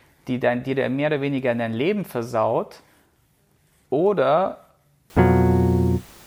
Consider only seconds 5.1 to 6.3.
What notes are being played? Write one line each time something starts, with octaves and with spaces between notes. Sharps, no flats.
F2 B2 F3 F#3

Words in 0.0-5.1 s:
die dein, dir mehr oder weniger dein Leben versaut, oder